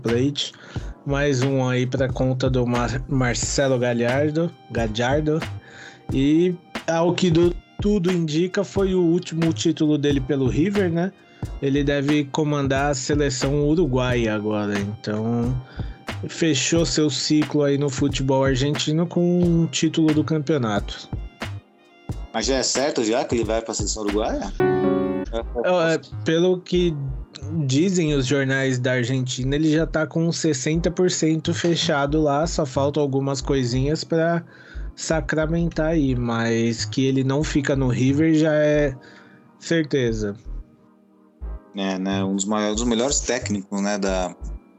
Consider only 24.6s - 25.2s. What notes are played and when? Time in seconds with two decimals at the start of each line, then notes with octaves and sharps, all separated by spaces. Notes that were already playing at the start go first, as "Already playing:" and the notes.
Already playing: C#3 G3 D4 F#4
24.83 G3 C#4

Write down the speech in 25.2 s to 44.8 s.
É, pelo que dizem os jornais da Argentina, ele já está com 60% fechado lá, só faltam algumas coisinhas para sacramentar aí, mas que ele não fica no River já é certeza. É, né, um dos maiores, dos melhores técnicos, né, da